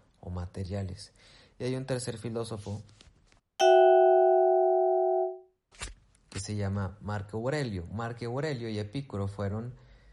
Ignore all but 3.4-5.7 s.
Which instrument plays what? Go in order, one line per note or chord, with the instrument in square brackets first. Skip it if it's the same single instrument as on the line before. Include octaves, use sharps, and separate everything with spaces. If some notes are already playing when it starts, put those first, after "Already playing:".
[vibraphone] F#4 E5 F#5 G5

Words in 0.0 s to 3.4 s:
o materiales. Y hay un tercer filósofo